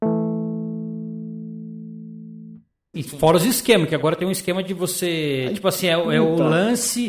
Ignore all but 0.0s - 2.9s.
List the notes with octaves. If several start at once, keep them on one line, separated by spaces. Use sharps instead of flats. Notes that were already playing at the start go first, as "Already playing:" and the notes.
E3 A3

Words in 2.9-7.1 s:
E fora os esquemas, que agora tem um esquema de você. tipo assim, é, o- é o lance.